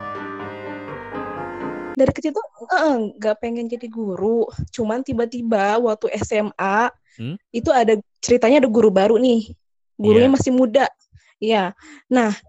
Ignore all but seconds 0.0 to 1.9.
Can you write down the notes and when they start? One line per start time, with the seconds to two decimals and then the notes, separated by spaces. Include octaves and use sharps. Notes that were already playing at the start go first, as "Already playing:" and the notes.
Already playing: G#2 D5
0.15 G3 D4
0.40 G#2 C5
0.64 G3 D4
0.87 G1 A#4
1.11 F2 D3 G#3 C4 G#4
1.35 G1 F4
1.60 F2 D3 G#3 C4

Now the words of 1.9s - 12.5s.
dari kecil tuh eh, nggak pengen jadi guru cuman tiba-tiba waktu SMA Hmm? itu ada ceritanya ada guru baru nih gurunya Iya. masih muda Iya. nah